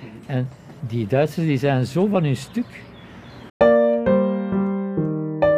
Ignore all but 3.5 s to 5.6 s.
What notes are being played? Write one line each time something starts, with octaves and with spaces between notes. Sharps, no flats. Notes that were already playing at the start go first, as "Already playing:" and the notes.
A#3 D5
G3 C5
G3
D#3
D5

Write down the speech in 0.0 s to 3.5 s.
En die Duitsers die zijn zo van hun stuk